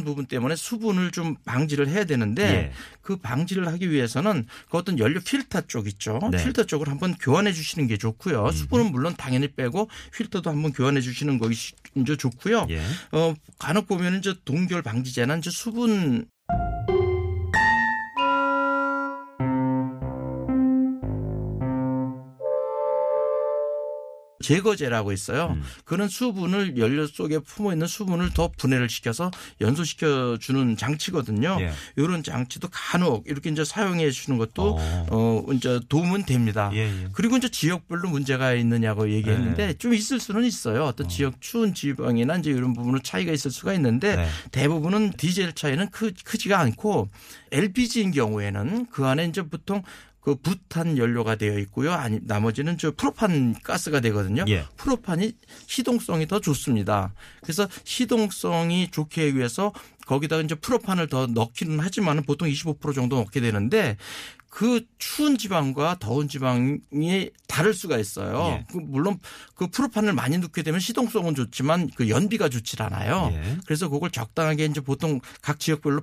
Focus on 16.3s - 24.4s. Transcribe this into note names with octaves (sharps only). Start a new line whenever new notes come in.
A1 E2 F5
G#1 F2 F#4 G4 C6
A#3 A5 A6 A#6
C#4 B5 D#7 F7
C3
C2
C4
G#1
C3
A4 C5 D5